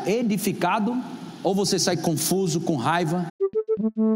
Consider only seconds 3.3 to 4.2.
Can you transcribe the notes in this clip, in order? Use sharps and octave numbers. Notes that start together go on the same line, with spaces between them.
G4
A4
A4
G3
A3
A3